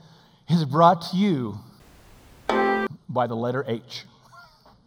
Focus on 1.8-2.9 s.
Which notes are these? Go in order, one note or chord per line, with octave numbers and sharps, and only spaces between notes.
F3 A3 C4 G4 B4